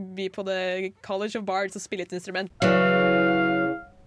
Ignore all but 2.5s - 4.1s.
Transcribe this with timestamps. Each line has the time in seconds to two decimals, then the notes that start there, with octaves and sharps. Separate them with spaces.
2.62 C#3 E3 F#3 F5